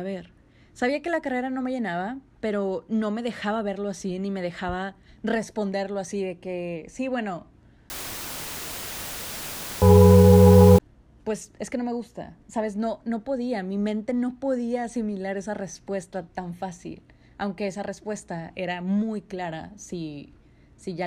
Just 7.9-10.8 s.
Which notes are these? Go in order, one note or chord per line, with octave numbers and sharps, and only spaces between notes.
F#2 G#4 B4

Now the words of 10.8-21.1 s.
pues es que no me gusta, ¿sabes? No, no podía, mi mente no podía asimilar esa respuesta tan fácil, aunque esa respuesta era muy clara si, si ya